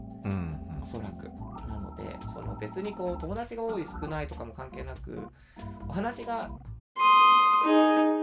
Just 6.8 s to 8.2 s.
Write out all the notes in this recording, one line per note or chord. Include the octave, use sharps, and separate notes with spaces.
C6 D#6
D#4 G#4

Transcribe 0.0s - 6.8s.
うんおそらく。なのでその別にこう友達が多い少ないとかも関係なくお話が